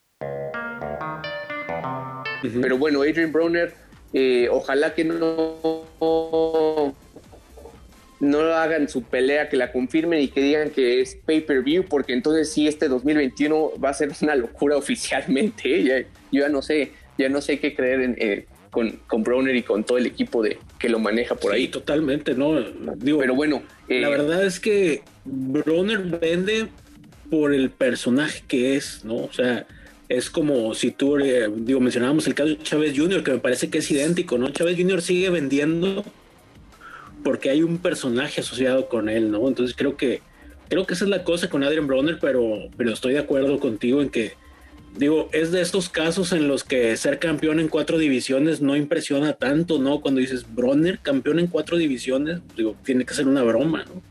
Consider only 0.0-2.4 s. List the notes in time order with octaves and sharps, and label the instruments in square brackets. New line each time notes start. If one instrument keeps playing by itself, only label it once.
[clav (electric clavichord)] C#2
A#3
D2
D#3
D5
D4
E2
C3
A4